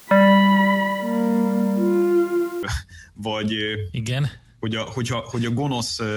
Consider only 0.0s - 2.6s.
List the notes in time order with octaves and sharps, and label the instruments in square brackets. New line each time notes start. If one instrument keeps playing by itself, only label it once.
[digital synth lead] G3 [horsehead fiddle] B5
[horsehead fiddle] A#3
F4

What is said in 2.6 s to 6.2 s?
vagy Igen hogy a, hogyha, hogy a gonosz